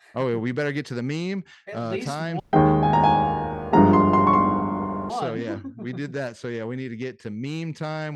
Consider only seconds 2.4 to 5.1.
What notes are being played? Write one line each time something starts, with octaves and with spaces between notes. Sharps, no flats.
D#2 D#3 G#3 G5
G#5
A#5
G#5
G1 G2 F3 G#3 A#5
C6
C6
C#6
C6